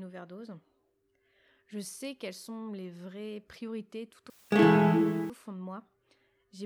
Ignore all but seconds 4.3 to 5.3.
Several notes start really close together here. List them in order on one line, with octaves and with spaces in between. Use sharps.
G#3 A3 E4 E3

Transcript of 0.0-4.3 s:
overdose. Je sais quelles sont les vraies priorités tout